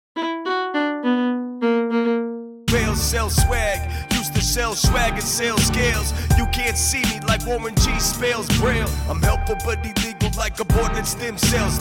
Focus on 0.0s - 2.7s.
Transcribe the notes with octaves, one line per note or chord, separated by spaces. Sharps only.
E4
F#4
D4
B3
A#3
A#3